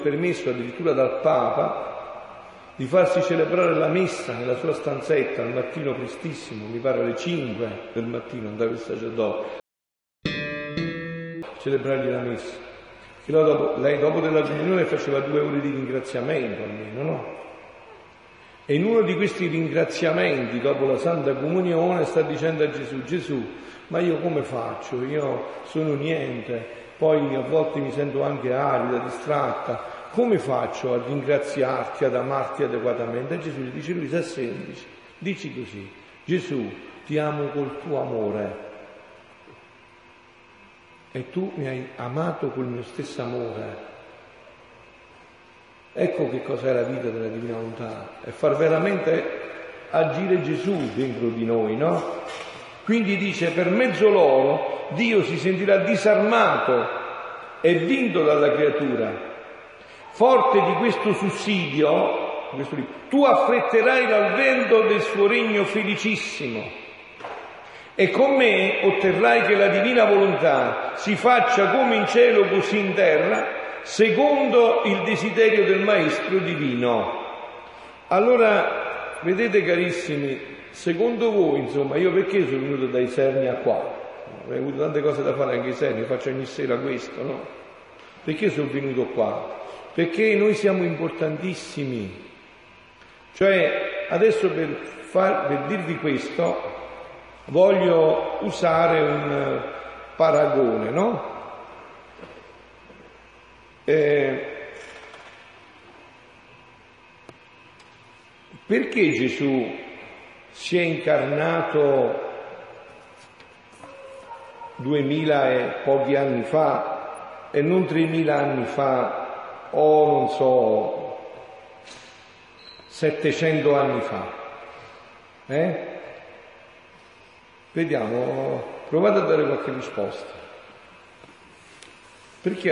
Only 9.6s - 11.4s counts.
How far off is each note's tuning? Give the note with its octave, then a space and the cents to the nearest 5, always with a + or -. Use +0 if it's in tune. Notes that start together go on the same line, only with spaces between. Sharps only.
D3 +5
E3 +5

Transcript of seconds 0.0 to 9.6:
permesso addirittura dal Papa di farsi celebrare la messa nella sua stanzetta al mattino prestissimo, mi pare alle 5 del mattino, andava il sacerdote